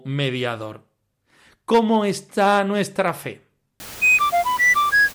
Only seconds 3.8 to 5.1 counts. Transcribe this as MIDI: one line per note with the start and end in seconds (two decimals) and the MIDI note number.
4.02 4.19 99
4.20 4.29 86
4.32 4.43 77
4.45 4.57 83
4.59 4.72 95
4.75 4.89 86
4.92 5.04 92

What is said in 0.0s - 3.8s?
mediador. ¿Cómo está nuestra fe?